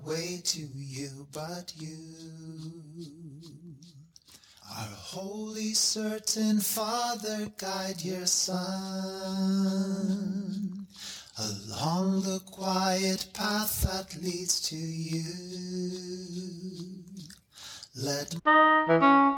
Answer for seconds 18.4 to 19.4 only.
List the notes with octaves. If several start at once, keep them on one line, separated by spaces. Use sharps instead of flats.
D#4
E3
C#4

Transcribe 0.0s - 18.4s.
way to you but you. are wholly certain Father, guide your Son along the quiet path that leads to you. Let